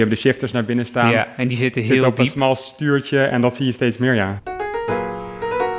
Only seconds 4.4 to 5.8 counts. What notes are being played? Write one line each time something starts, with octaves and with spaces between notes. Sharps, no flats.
F#4
G#4
A#4
A#2 F#3 A#3 G#4 B4
A#4
B4
F#4 A#4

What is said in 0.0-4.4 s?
hebben de shifters naar binnen staan. Ja, en die zitten heel zitten op diep. een smal stuurtje en dat zie je steeds meer, ja.